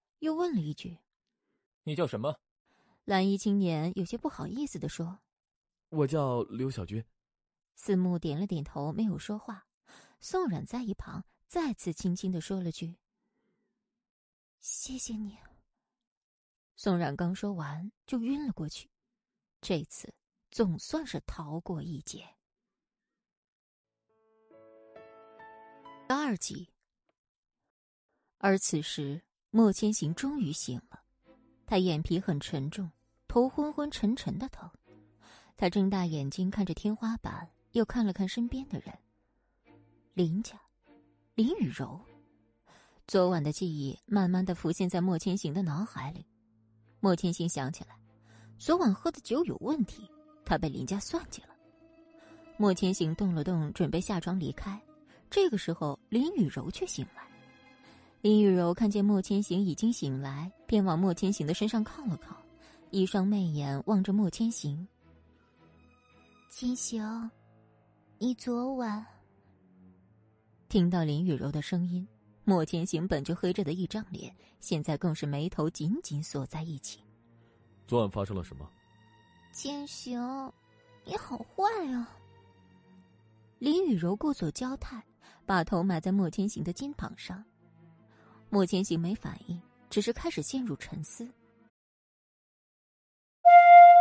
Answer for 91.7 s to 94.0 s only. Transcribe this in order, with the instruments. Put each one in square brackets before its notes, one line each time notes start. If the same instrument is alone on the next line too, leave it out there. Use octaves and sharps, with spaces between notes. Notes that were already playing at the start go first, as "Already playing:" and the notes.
[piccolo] F5